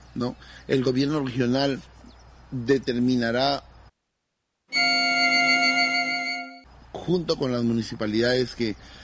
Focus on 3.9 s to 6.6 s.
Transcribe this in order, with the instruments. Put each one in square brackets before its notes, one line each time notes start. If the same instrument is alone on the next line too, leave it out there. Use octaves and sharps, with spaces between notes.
[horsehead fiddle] C4 F5 [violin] C7 C#7